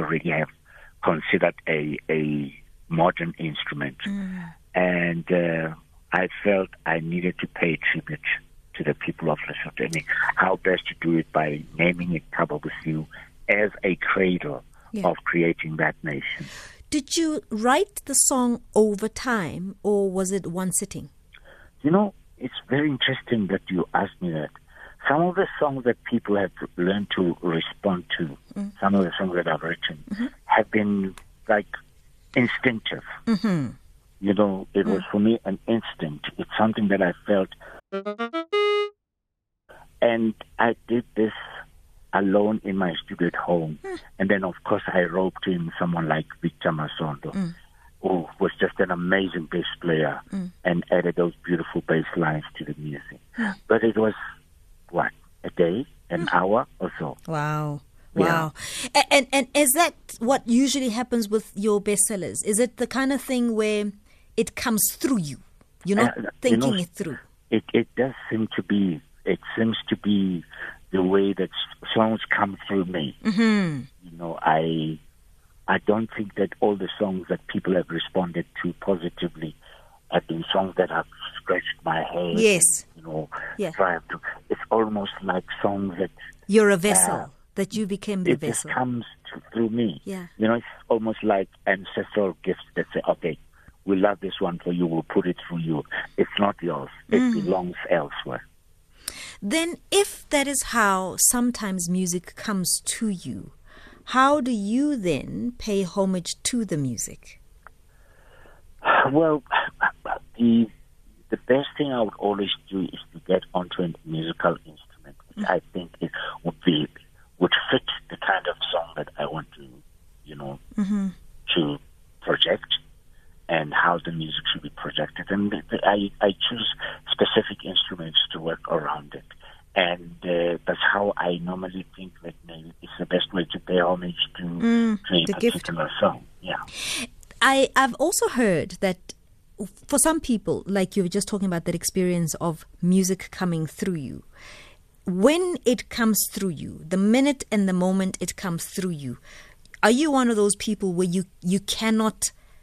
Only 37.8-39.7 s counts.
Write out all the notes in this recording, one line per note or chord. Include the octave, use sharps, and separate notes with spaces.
G3
G#3
A#3
E4
G#4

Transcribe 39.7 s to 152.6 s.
and I did this alone in my studio at home. Mm. And then, of course, I roped in someone like Victor Masondo, mm. who was just an amazing bass player mm. and added those beautiful bass lines to the music. Mm. But it was, what, a day, an mm. hour or so. Wow. Wow. Yeah. And, and and is that what usually happens with your bestsellers? Is it the kind of thing where it comes through you? You're not uh, thinking you know, it through. It it does seem to be. It seems to be the way that songs come through me. Mm-hmm. You know, I I don't think that all the songs that people have responded to positively have been songs that have scratched my head. Yes. And, you know, yeah. to. It's almost like songs that you're a vessel. Uh, that you became the it vessel. It comes through me. Yeah. You know, it's almost like ancestral gifts that say, okay, we love this one for you, we'll put it through you. It's not yours. It mm. belongs elsewhere. Then, if that is how sometimes music comes to you, how do you then pay homage to the music? Well, the the best thing I would always do is to get onto a musical instrument, which mm I think it would be would fit the kind of song that I want to, you know, mm-hmm. to project and how the music should be projected. And I, I choose specific instruments to work around it. And uh, that's how I normally think that maybe it's the best way to pay homage to, mm, to a particular gift. song. Yeah. I, I've also heard that for some people, like you were just talking about that experience of music coming through you, when it comes through you, the minute and the moment it comes through you, are you one of those people where you, you cannot–